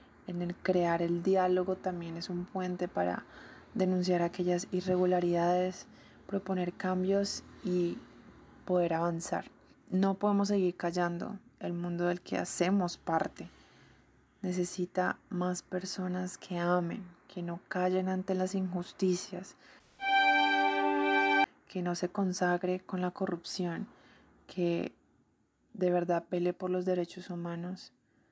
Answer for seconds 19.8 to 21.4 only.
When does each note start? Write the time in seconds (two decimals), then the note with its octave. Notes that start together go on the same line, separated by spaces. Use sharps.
20.05 D4 G4 G5
21.05 G5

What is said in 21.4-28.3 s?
que no se consagre con la corrupción, que de verdad pele por los derechos humanos